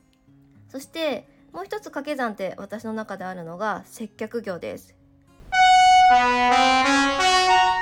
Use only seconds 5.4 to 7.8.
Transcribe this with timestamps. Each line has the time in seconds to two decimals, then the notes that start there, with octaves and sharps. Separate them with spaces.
5.53 F#5
6.11 B3
6.51 C4
6.84 C#4
7.19 F#4
7.49 A#5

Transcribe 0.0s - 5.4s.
そしてもう一つ掛け算って私の中であるのが接客業です。